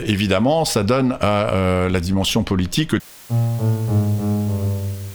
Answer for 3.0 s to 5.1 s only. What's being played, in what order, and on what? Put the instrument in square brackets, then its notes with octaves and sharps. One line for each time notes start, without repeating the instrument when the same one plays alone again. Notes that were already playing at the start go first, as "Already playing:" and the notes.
[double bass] A#2
A2
G#2
G#2
G2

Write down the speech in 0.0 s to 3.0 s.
évidemment, ça donne à euh, la dimension politique